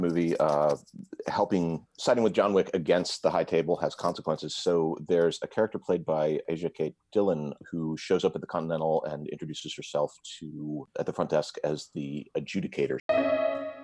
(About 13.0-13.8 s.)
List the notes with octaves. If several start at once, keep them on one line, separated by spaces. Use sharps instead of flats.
C#4 D#5 E5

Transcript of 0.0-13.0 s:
movie, uh, helping siding with John Wick against the High Table has consequences. So there's a character played by Asia Kate Dillon who shows up at the Continental and introduces herself to at the front desk as the adjudicator.